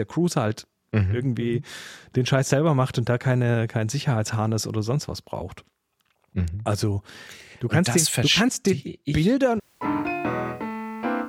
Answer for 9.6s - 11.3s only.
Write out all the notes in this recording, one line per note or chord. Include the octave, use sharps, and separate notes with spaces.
E1 G#2 D3 D4 A4 B5
D3 F4 D#7
E2 B2 E3 F#3 G#3
A3
A#3 C4 D4 E4 B4 G5